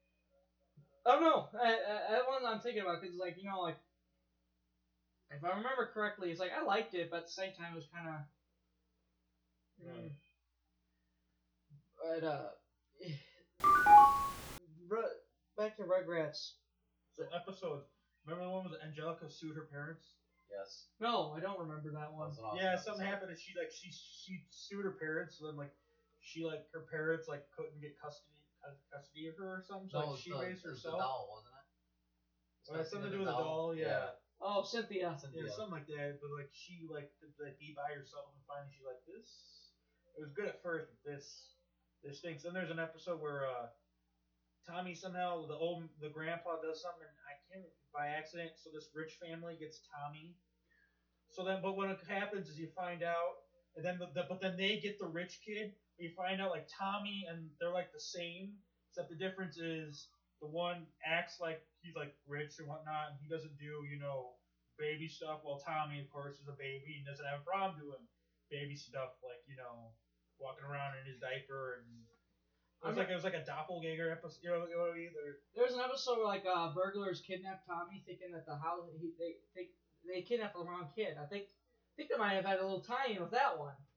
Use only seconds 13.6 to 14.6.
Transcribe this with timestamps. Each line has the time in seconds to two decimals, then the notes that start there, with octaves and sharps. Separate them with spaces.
13.64 D6
13.75 F#6
13.86 G#5
13.97 C#6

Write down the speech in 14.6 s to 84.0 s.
back to Rugrats. So episodes. Remember the one with Angelica sued her parents? Yes. No, I don't remember that That one. was an awesome yeah, something episode. happened and she like she she sued her parents. So then like she like her parents like couldn't get custody custody of her or something. So No, it like was she the, raised it was the herself. doll, wasn't it? Well, it had something to do with the doll. Yeah. Oh, Cynthia. Yeah, something like that. But like she like to, like be by herself, and finally she's like this. It was good at first, but this this stinks. Then there's an episode where uh, Tommy somehow the old the grandpa does something I can't by accident. So this rich family gets Tommy. So then, but what happens is you find out, and then the, the but then they get the rich kid. You find out like Tommy and they're like the same, except the difference is the one acts like he's like rich and whatnot, and he doesn't do you know baby stuff. While Tommy, of course, is a baby and doesn't have a problem doing baby stuff like you know walking around in his diaper and. It was I'm- like it was like a doppelganger episode. You know, you know what I mean? They're- There's an episode where like uh, burglars kidnap Tommy, thinking that the house he, they think they kidnapped the wrong kid. I think I think they might have had a little tie-in with that one.